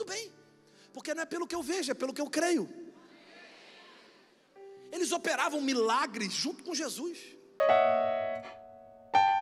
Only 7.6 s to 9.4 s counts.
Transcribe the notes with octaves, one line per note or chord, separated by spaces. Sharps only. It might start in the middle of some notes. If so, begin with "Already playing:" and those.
Already playing: C#5 D#5
E5 F#5
G5 A5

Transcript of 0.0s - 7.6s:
bem. Porque não é pelo que eu vejo, é pelo que eu creio. Eles operavam milagres junto com Jesus.